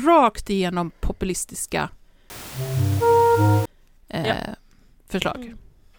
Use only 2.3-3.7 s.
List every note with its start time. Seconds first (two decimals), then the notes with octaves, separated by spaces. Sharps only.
2.55 C3
2.76 G2
3.01 A#4
3.37 G#2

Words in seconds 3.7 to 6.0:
eh, Ja. Förslag.